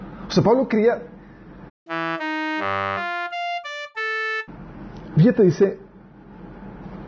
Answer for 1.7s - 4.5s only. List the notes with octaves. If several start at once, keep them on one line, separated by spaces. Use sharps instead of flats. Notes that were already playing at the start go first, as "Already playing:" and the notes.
E3
D#4
G2
F4
F5
D5
A4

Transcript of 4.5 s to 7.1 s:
fíjate, dice,